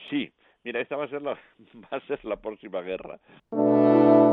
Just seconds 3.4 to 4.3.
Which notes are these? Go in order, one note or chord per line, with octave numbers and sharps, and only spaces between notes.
B2 A3 D4
E4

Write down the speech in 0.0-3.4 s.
Sí, mira, esta va a ser la, va a ser la próxima guerra.